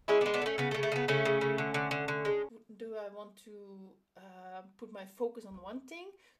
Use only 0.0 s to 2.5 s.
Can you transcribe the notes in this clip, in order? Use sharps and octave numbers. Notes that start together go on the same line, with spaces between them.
G#3 C#4 E4
B3 D4
G#3
B3 D4
D3
A3 C#4
C#3 B3
A3
C#3
A3
C#3 B3
C#3 A3 C#4
C#3
C#3
D3
D3
D3
D3
G#3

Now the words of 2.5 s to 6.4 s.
Do I want to uh, put my focus on one thing?